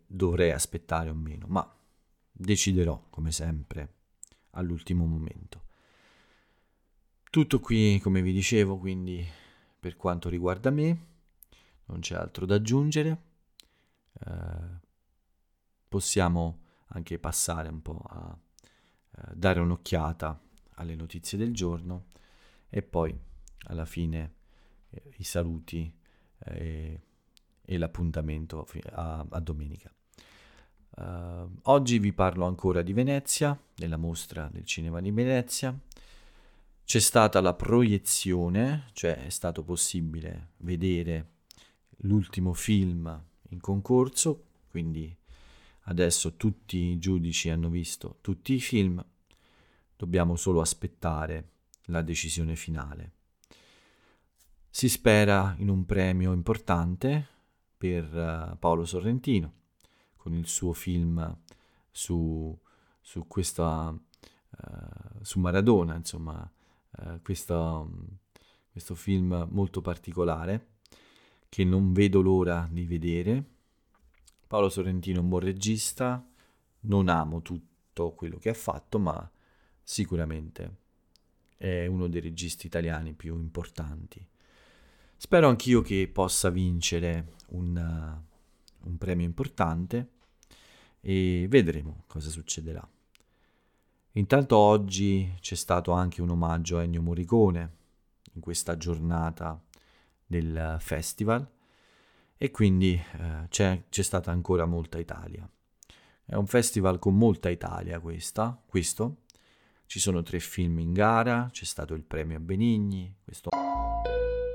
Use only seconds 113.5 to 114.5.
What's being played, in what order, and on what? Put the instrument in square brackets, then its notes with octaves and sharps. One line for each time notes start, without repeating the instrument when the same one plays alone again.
[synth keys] C#4 [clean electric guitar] F5 B5
[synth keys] A1
[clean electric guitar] B4